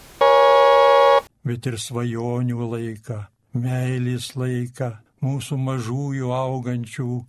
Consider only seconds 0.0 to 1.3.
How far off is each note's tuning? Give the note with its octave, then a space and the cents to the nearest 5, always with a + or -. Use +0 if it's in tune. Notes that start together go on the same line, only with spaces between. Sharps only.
A#4 +40 C#5 +0 G#5 +0